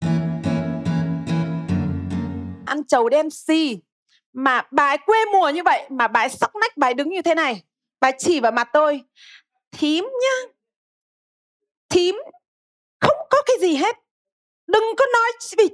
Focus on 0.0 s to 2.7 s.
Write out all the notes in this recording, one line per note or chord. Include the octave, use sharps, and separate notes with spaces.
E3 A#3 C#4 E4
E3 A#3 C#4 E4
E3 A#3 C#4 E4
E3 A#3 C#4 E4
F#2 D3 A#3
F#2 D3 A#3